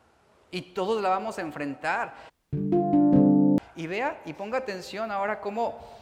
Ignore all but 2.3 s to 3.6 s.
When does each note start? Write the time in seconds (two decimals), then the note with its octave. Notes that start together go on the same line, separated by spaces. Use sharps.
2.53 D3 G3
2.72 F4
2.93 D4
3.13 D3 G3 C4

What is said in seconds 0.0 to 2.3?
Y todos la vamos a enfrentar.